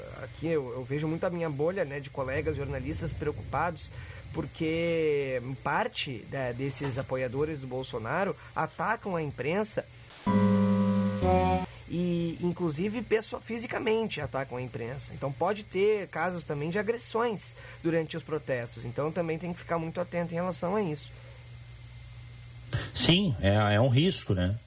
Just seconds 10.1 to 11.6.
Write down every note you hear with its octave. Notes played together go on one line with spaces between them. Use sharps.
G#2 G3 B5
F2 F#3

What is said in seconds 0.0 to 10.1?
aqui eu, eu vejo muito a minha bolha né, de colegas jornalistas preocupados, porque parte né, desses apoiadores do Bolsonaro atacam a imprensa